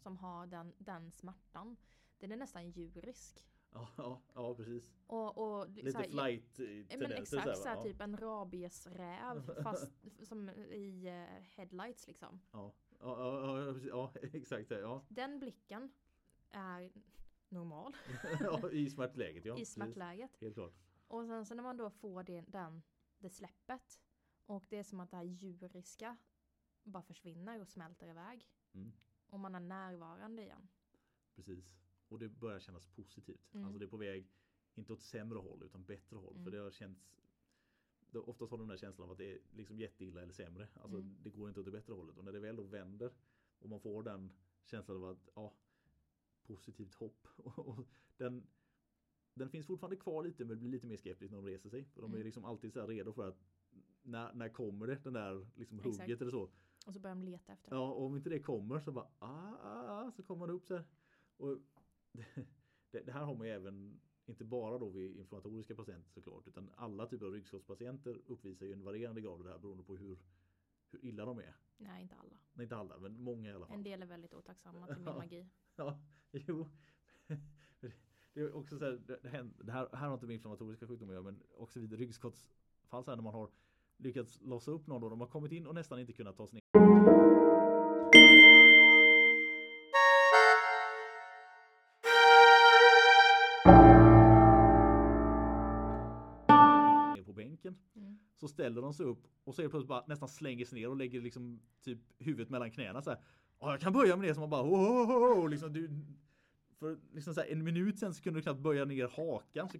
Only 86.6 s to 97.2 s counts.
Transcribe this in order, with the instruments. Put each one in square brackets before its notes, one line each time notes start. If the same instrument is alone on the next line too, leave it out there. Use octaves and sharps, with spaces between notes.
[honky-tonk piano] F#3 G#3
D#4 E4 A#4
[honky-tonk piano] A#3 D#4 [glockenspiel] C7 G7
[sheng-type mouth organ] C#5 A#5
A4 F5 F#5 A#5 G6
[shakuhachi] A#4 [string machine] G5
[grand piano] A#1 A2 G5
[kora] D4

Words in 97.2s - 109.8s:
ner på bänken. Mm. Så ställer de sig upp och så är det plötsligt bara nästan slänger sig ner och lägger liksom typ huvudet mellan knäna så här. Ja, jag kan börja med det som man bara oh, oh, oh, liksom, du, För liksom så här, en minut sen så kunde du knappt böja ner hakan så